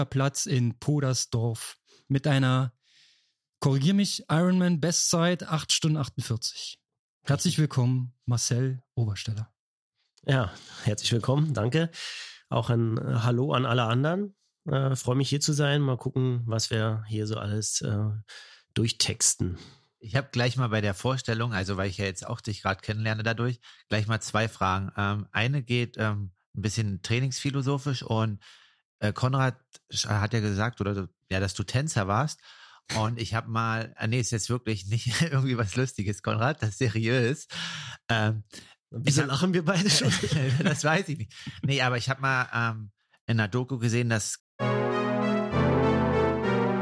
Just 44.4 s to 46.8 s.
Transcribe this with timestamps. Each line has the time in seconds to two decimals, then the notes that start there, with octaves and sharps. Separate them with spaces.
44.59 B2 G#3 C#5
44.90 D#5
45.21 E5
45.50 E2 C3 E3 A3 D5
45.81 A4
46.12 A4
46.42 B2 G3 A#4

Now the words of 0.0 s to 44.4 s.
Platz in Podersdorf mit einer, korrigier mich, Ironman Bestzeit 8 Stunden 48. Herzlich willkommen, Marcel Obersteller. Ja, herzlich willkommen, danke. Auch ein äh, Hallo an alle anderen. Äh, Freue mich hier zu sein. Mal gucken, was wir hier so alles äh, durchtexten. Ich habe gleich mal bei der Vorstellung, also weil ich ja jetzt auch dich gerade kennenlerne dadurch, gleich mal zwei Fragen. Ähm, eine geht ähm, ein bisschen trainingsphilosophisch und äh, Konrad hat ja gesagt, oder ja, dass du Tänzer warst. Und ich habe mal, ah, nee, ist jetzt wirklich nicht irgendwie was Lustiges, Konrad, das ist seriös. Ähm, Wieso lachen wir beide schon? das weiß ich nicht. Nee, aber ich habe mal ähm, in einer Doku gesehen, dass